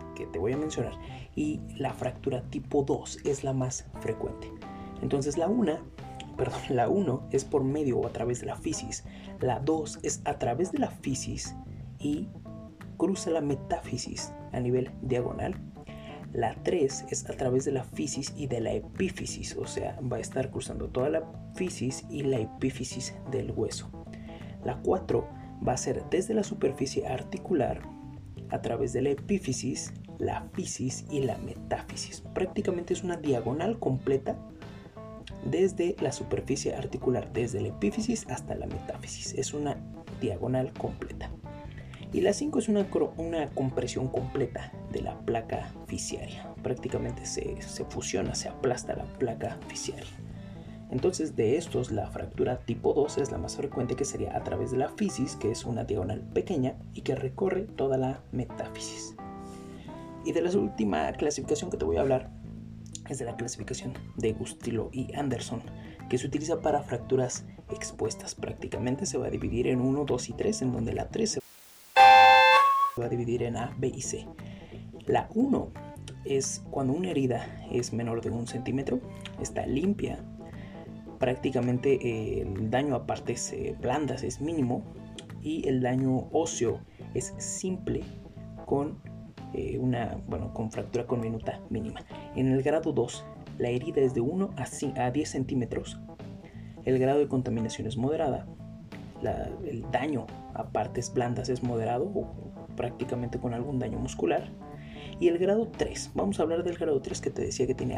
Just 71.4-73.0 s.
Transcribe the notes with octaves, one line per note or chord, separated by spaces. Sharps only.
C5 G5 A5
C#6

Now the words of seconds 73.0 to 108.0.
va a dividir en A, B y C. La 1 es cuando una herida es menor de un centímetro, está limpia, prácticamente el daño a partes blandas es mínimo y el daño óseo es simple con eh, una bueno con fractura con minuta mínima. En el grado 2 la herida es de 1 a, 10 centímetros. El grado de contaminación es moderada. el daño a partes blandas es moderado o prácticamente con algún daño muscular y el grado 3, vamos a hablar del grado 3 que te decía que tiene